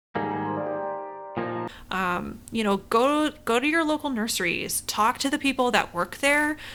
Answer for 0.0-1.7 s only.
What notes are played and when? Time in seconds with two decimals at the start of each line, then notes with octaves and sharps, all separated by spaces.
0.15 G#2 D#3 G3 A#3 G#4
0.31 A#4
0.46 C5
0.56 D5
0.66 G4
1.37 A#2 F3 A#3 D#4